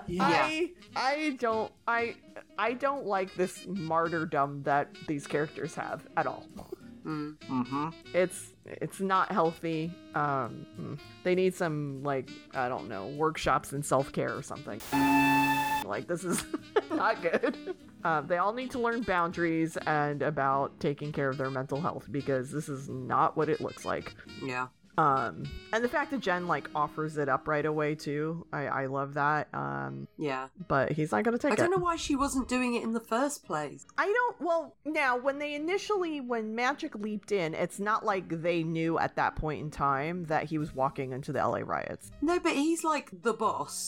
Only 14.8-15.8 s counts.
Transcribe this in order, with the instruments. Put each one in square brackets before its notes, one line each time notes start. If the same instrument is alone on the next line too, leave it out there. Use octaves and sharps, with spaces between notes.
[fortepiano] C#3 [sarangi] A5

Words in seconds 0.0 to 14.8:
I I don't I I don't like this martyrdom that these characters have at all. It's it's not healthy. Um, they need some like I don't know workshops in self care or something.